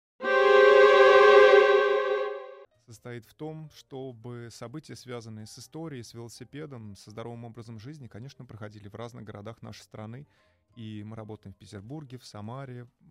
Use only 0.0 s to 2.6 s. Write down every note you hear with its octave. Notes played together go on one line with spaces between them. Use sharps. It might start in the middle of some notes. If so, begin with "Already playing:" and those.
G4 G#4 C5 C#5